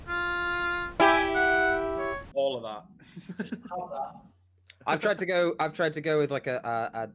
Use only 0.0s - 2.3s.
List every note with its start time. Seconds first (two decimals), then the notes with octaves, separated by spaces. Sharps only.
0.09 F4
1.00 E4 G4 G#5
1.35 F#5
1.98 C#5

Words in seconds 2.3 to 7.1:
all of that. have that. I've tried to go. I've tried to go with like a,